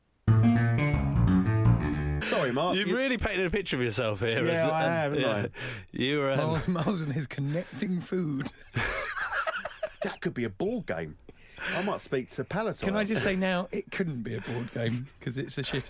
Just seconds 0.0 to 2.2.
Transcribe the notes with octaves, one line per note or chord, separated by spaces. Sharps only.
A2
A#3
A#2
D3
C#2
A#1
F#2
A2
A#1
D2
D2